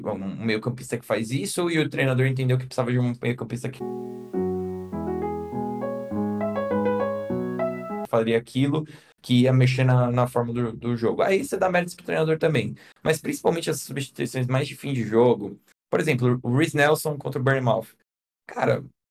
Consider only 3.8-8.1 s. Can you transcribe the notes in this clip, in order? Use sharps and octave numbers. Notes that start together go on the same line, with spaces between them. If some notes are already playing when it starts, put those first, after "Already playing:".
Already playing: B2 G#3 F#4
F#2 F#3 F#4
E2 E3 G#3 E4
F#4
G#4
B2 G#3
C#5
G#2
G#3
E5
C#5
G#2 G#3 B4
B4
C#5
B2 F#3
E5
G#3